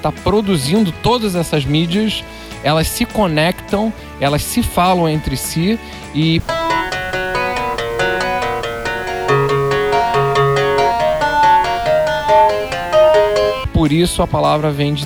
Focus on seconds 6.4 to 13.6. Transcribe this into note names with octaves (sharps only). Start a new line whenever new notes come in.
E4
F#3
F#3
F#3
B3
A#2
A#2
F#3
B3
A#2
A#2
F#3
A#3
C#3
C#3
F#3
A#3
C#3
C#3
F#3
A#3
D#3
D4
F#3
A#3
D#3
D4
G#3
C4
F3
D#4
G#3
C4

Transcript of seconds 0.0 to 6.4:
está produzindo todas essas mídias, elas se conectam, elas se falam entre si e